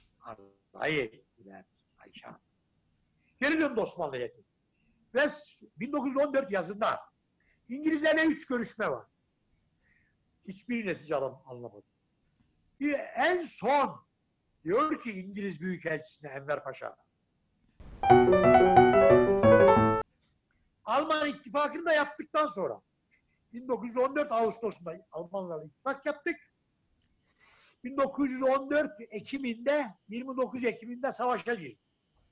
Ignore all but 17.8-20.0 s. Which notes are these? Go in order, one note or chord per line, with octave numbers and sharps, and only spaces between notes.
G5
B2 F#5
F#3
D5
B2 E5
F#5
F#3
G5
B2 F#5
G3 E5
C#5
B2 D5
G3
A2 C#5
B4
G3 C#5
A4
A2